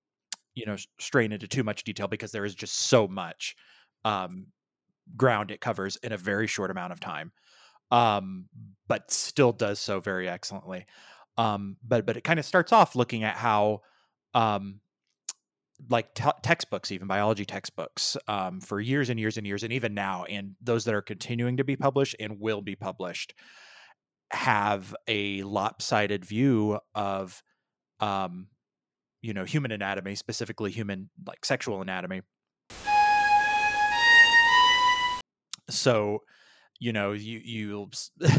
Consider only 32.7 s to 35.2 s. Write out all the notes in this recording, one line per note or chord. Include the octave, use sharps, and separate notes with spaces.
G#5
G#5
A#5
B5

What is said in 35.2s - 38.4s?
So, you know you you'll